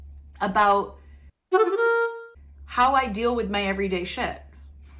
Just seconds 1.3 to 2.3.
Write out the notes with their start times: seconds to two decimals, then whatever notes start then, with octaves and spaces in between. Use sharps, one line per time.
1.52 F#4
1.58 A4
1.65 F4
1.71 G4
1.77 A#4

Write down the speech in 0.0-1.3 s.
about